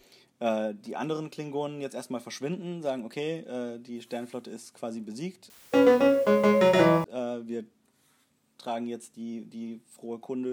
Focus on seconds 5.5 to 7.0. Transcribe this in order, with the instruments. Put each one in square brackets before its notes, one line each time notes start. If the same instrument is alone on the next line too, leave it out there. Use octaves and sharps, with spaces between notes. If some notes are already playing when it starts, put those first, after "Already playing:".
[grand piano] C#4 [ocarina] B4
[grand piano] B3
[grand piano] C#4 [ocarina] C#5
[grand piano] G#3 [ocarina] C#5
[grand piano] G#3
[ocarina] C#5
[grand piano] F#3
[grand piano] F#3 [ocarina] E5
[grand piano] E3 [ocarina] D#5